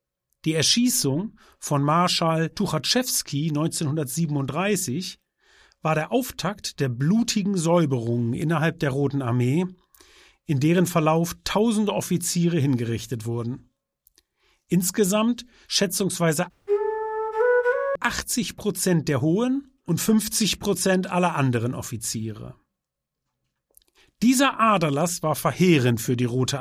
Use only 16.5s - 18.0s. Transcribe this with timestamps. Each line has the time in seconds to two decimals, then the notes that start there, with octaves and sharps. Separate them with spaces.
16.67 G#4
16.76 A4
17.31 A4
17.40 B4
17.63 B4
17.72 C#5